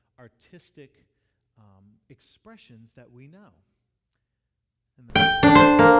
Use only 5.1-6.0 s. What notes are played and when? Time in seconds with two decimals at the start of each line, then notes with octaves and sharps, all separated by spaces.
5.15 G5
5.43 D4
5.55 C5
5.79 A#3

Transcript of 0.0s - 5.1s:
artistic um, expressions that we know, and